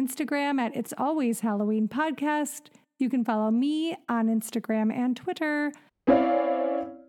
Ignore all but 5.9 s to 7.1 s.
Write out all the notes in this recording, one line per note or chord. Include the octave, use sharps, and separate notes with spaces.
C4 C#4 E4 C#5 D5 F5